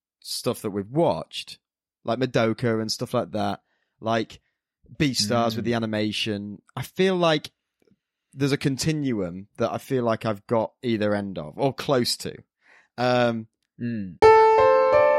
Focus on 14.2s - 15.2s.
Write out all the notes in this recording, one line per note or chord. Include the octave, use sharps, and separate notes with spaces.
A4
C5
D5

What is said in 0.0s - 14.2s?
stuff that we've watched, like Madoka and stuff like that, like Beastars Mm. with the animation, I feel like there's a continuum that I feel like I've got either end of or close to. Um, Mm.